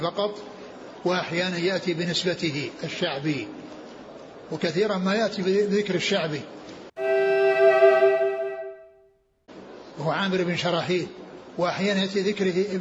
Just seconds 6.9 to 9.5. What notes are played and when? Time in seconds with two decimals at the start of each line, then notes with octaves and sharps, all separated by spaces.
7.00 G4 E5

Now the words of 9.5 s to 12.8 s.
وهو عامر بن شراحيل وأحيانا يأتي ذكره